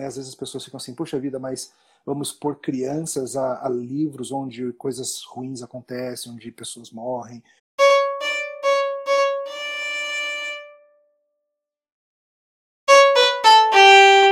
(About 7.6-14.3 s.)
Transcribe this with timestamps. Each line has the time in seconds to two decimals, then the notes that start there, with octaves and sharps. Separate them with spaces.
7.79 C#5
8.21 D5
8.64 C#5
9.07 C#5
9.49 D5
12.88 C#5
13.16 B4
13.44 A4
13.73 G4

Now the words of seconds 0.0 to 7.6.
Às vezes as pessoas ficam assim, puxa vida, mas vamos pôr crianças a, a livros onde coisas ruins acontecem, onde pessoas morrem,